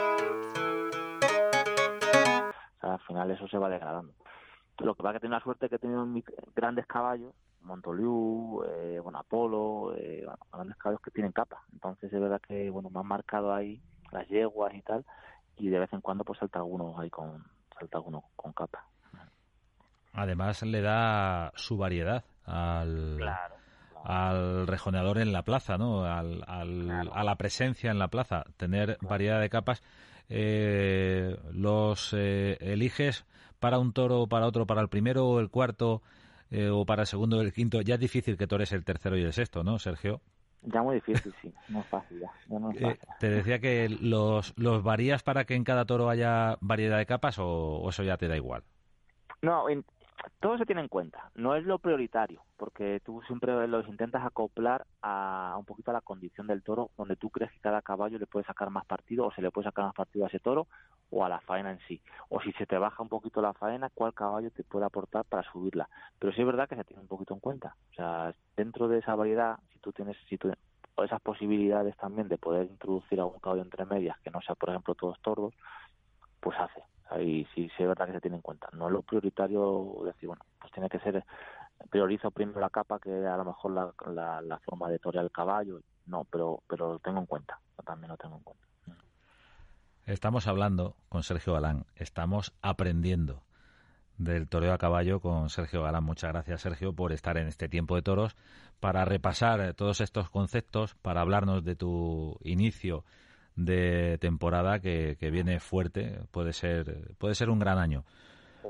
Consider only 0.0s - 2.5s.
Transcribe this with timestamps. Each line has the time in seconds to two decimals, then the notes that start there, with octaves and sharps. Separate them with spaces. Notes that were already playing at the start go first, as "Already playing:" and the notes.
Already playing: G#3 E4
0.18 A2
0.55 E3
0.92 E3
1.22 C#4
1.28 G#3 D#4
1.53 C#4
1.66 G#3
1.77 C#4
2.01 G#3 D#4
2.13 C#4
2.25 B3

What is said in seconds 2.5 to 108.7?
O sea, al final eso se va degradando. Lo que pasa es que tiene la suerte que he tenido grandes caballos, Montoliu, eh, bueno, Apolo, eh, grandes caballos que tienen capa. Entonces es verdad que, bueno, me han marcado ahí las yeguas y tal, y de vez en cuando pues salta alguno ahí con, salta alguno con capa. Además le da su variedad al, al rejoneador en la plaza, ¿no? Al, al, A la presencia en la plaza, tener variedad de capas. Eh, los eh, eliges para un toro o para otro, para el primero o el cuarto eh, o para el segundo o el quinto. Ya es difícil que tores el tercero y el sexto, ¿no, Sergio? Ya muy difícil, sí. No es fácil ya. te decía que los, los varías para que en cada toro haya variedad de capas o, eso ya te da igual. No, todo se tiene en cuenta. No es lo prioritario, porque tú siempre los intentas acoplar a un poquito a la condición del toro, donde tú crees que cada caballo le puede sacar más partido o se le puede sacar más partido a ese toro o a la faena en sí. O si se te baja un poquito la faena, cuál caballo te puede aportar para subirla. Pero sí es verdad que se tiene un poquito en cuenta. O sea, dentro de esa variedad, si tú tienes si esas posibilidades también de poder introducir algún caballo entre medias, que no sea, por ejemplo, todos tordos, pues hace. Ahí sí, sí es verdad que se tiene en cuenta. No es lo prioritario decir, bueno, pues tiene que ser, priorizo primero la capa que a lo mejor la, la, forma de torear el caballo. No, pero, pero lo tengo en cuenta. también lo tengo en cuenta. Estamos hablando con Sergio Galán, estamos aprendiendo del toreo a caballo con Sergio Galán. Muchas gracias, Sergio, por estar en este tiempo de toros para repasar todos estos conceptos, para hablarnos de tu inicio de temporada que, viene fuerte. Puede ser, puede ser un gran año